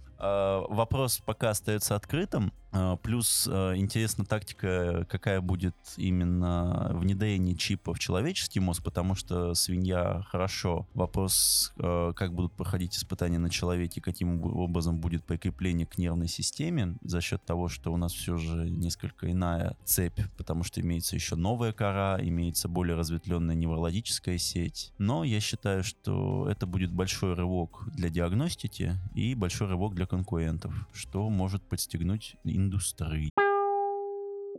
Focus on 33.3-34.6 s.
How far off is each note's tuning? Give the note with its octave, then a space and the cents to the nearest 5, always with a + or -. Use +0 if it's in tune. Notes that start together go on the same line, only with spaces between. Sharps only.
G4 +45